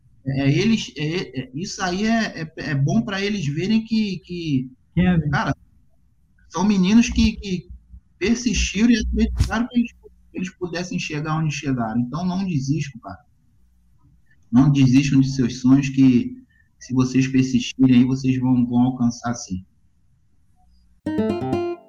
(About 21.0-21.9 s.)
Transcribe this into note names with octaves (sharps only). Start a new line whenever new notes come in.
D#4
A3
F4
C3
F4